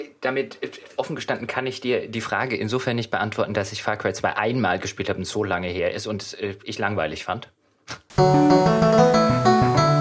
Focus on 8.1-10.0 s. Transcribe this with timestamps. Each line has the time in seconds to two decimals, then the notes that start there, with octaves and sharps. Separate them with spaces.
8.18 D3 F#3
8.34 D4
8.50 E3 F#3
8.66 E3 A3
8.82 E3 A3
8.93 A3
8.98 E3 B3
9.14 A3 E4
9.29 B2
9.45 A3 F#4
9.61 B2
9.77 D3 E4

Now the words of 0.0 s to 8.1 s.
damit offen gestanden kann ich dir die Frage insofern nicht beantworten, dass ich Far Cry 2 einmal gespielt habe und so lange her ist und äh, ich langweilig fand.